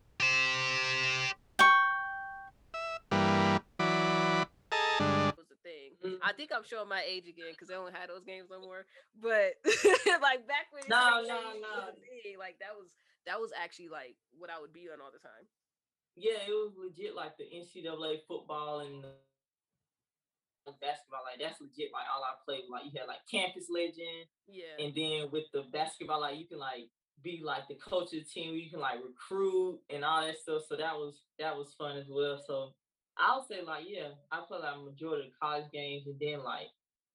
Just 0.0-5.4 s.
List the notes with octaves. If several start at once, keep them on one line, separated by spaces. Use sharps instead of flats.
G4 C5
G5 C#6
E5
G2 E3 G3 A#3 B4
E3 F#3 D5 B5
G#4 A4 D#5 A5 A#5
G2 D3 G#3 D4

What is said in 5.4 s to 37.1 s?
was a thing. Mhm. I think I'm showing my age again because I don't have those games no more. But like back when, No, no, no. thing, like that was that was actually like what I would be on all the time. Yeah, it was legit like the NCAA football and the basketball. Like that's legit. Like all I played. Like you had like Campus Legend, Yeah. and then with the basketball, like you can like be like the coach of the team. You can like recruit and all that stuff. So that was that was fun as well. So I'll say like yeah, I play like majority of college games, and then like.